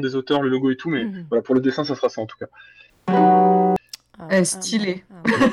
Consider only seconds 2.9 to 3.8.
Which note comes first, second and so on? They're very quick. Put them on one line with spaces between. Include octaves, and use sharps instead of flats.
F#3 G4 B4 D#4